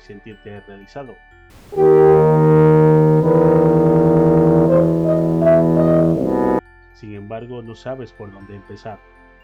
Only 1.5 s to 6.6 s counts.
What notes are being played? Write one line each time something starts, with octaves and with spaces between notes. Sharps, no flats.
D#2 D#3 G4
E2 D#3 B4
E2 B2 C5
D#5
E5
D#5
C2
B2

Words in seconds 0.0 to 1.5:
sentirte realizado.